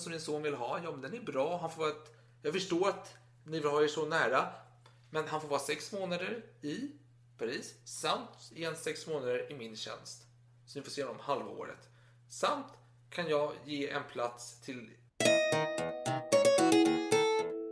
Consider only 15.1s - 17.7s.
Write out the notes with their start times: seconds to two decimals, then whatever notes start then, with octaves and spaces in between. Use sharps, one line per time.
15.20 E5
15.25 E2 D#5
15.52 D#3
15.78 E2
16.06 C3 D#3
16.32 G#2 C#5
16.45 C#5
16.58 E3 F#4
16.72 G#4
16.85 D#2 G#4
17.11 D#3 A4
17.39 E2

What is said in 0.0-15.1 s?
som din son vill ha, ja men den är bra. Han får ett, jag förstår att ni vill ha er så nära. Men han får vara sex månader i Paris samt igen sex månader i min tjänst. Så ni får se honom halvåret. Samt kan jag ge en plats till